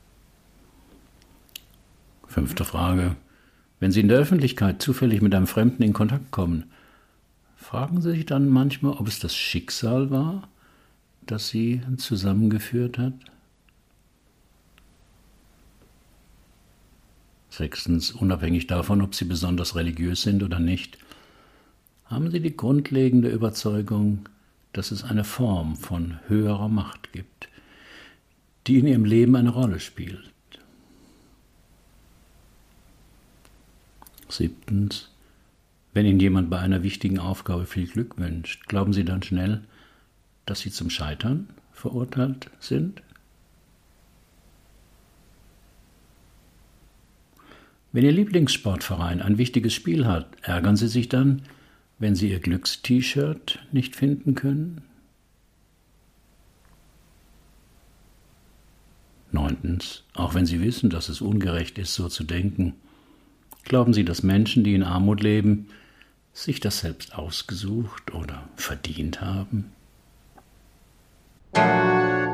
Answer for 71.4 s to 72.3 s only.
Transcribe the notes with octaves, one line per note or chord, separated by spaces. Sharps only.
A#2 F3 F#3 A3 D4 F#4 C#5 F#5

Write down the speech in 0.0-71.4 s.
Fünfte Frage. Wenn Sie in der Öffentlichkeit zufällig mit einem Fremden in Kontakt kommen, fragen Sie sich dann manchmal, ob es das Schicksal war, das Sie zusammengeführt hat? Sechstens, unabhängig davon, ob Sie besonders religiös sind oder nicht, haben Sie die grundlegende Überzeugung, dass es eine Form von höherer Macht gibt, die in Ihrem Leben eine Rolle spielt. Siebtens, wenn Ihnen jemand bei einer wichtigen Aufgabe viel Glück wünscht, glauben Sie dann schnell, dass Sie zum Scheitern verurteilt sind? Wenn Ihr Lieblingssportverein ein wichtiges Spiel hat, ärgern Sie sich dann, wenn Sie Ihr Glückst-T-Shirt nicht finden können? Neuntens, auch wenn Sie wissen, dass es ungerecht ist, so zu denken, glauben Sie, dass Menschen, die in Armut leben, sich das selbst ausgesucht oder verdient haben?